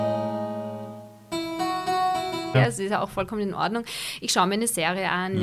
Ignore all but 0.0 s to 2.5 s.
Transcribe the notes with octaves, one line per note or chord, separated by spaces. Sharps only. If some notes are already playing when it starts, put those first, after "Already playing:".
Already playing: A2 G#3 D#4
E4
F#4
F#4
E4
E4